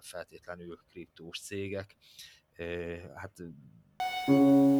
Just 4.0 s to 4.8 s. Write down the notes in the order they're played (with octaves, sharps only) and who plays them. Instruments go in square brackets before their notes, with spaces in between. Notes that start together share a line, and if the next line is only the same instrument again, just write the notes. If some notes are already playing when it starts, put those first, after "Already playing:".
Already playing: [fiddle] F#5
[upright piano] C#3 C#4